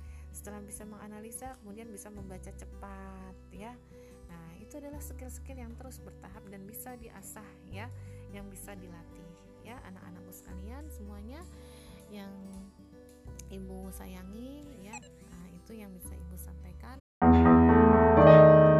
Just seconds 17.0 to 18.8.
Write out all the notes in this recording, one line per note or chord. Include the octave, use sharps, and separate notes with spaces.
E2
E2
A3
A3
D#3 D5
D#5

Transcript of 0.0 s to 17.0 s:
Setelah bisa menganalisa kemudian bisa membaca cepat ya. Nah itu adalah skill-skill yang terus bertahap dan bisa diasah ya. Yang bisa dilatih ya. Anak-anakku sekalian semuanya yang ibu sayangi ya itu yang bisa Ibu sampaikan